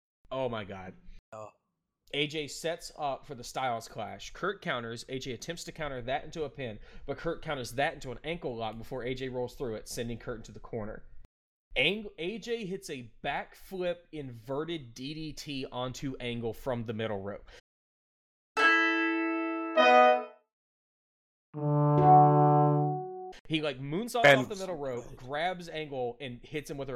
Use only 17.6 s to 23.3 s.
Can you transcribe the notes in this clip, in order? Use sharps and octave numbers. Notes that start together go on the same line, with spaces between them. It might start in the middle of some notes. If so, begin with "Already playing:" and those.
E4 A4
B3 D#5
D3
F#4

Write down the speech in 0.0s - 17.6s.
Oh my god. Oh. AJ sets up for the Styles clash. Kurt counters. AJ attempts to counter that into a pin, but Kurt counters that into an ankle lock before AJ rolls through it, sending Kurt into the corner. Ang- AJ hits a backflip inverted DDT onto Angle from the middle rope.